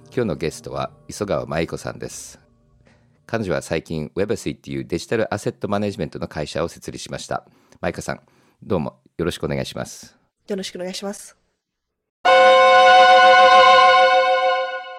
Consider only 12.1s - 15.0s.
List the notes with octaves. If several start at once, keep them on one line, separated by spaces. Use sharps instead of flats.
C5 F#5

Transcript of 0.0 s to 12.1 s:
今日のゲストは五十川舞香さんです。彼女は最近 Web3 っていうデジタルアセットマネジメントの会社を設立しました。舞香さんどうもよろしくお願いします。よろしくお願いします。